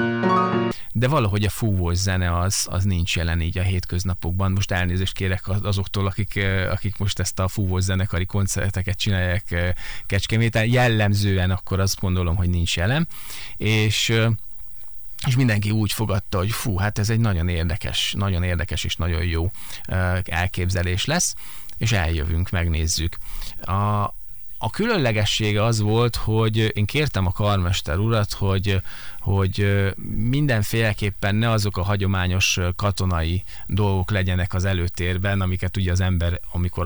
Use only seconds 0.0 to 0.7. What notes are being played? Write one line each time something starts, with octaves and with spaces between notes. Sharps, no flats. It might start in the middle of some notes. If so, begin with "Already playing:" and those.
Already playing: A#2 F#6
F#3
C#6
D#6
A#2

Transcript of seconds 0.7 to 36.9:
de valahogy a fúvós zene az, az nincs jelen így a hétköznapokban. Most elnézést kérek azoktól, akik, akik most ezt a fúvós zenekari koncerteket csinálják Kecskeméten. Jellemzően akkor azt gondolom, hogy nincs jelen. És és mindenki úgy fogadta, hogy fú, hát ez egy nagyon érdekes, nagyon érdekes és nagyon jó elképzelés lesz, és eljövünk, megnézzük. A, a különlegessége az volt, hogy én kértem a karmester urat, hogy, hogy mindenféleképpen ne azok a hagyományos katonai dolgok legyenek az előtérben, amiket ugye az ember, amikor